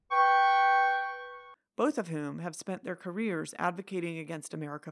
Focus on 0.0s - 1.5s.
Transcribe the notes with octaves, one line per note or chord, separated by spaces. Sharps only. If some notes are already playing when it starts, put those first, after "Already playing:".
B4 G5 C#6